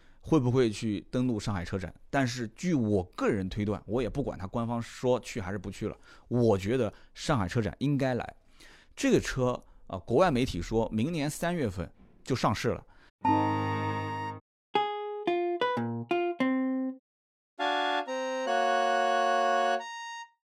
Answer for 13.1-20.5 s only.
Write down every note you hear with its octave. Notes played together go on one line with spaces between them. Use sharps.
G#2 D#3 C4 D#4 A5 A#5
G#4
F4
B4
A#2
F4
C4
D4 F#4 F5 G#5 A5
C4 A#5
A#3 F#4 C#5 F#6
A#5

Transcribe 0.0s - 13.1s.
会不会去登陆上海车展？但是据我个人推断，我也不管他官方说去还是不去了。我觉得上海车展应该来。这个车啊，国外媒体说明年三月份就上市了。